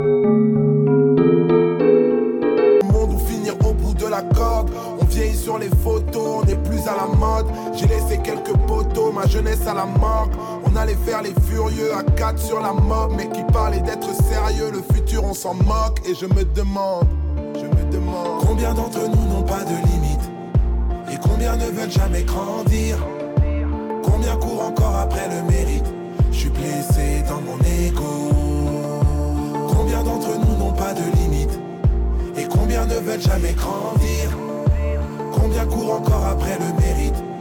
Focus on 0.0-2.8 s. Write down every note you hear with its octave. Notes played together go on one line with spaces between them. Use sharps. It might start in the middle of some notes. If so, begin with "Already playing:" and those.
Already playing: D3 B3 G#4
A3
D3
C4
E3 F4 A4
B3 F4 A4
D4 G#4 B4
D4
D4 F4 A4
G#4 B4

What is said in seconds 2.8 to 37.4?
monde ou finir au bout de la corde. On vieillit sur les photos, on n'est plus à la mode. J'ai laissé quelques poteaux, ma jeunesse à la morgue. On allait faire les furieux à 4 sur la mob, mais qui parlait d'être sérieux. Le futur, on s'en moque et je me demande, je me demande. Combien d'entre nous n'ont pas de limite Et combien ne veulent jamais grandir? Combien courent encore après le mérite? Je suis blessé dans mon ego. Combien d'entre nous n'ont pas de limite Et combien ne veulent jamais grandir? Combien courent encore après le mérite?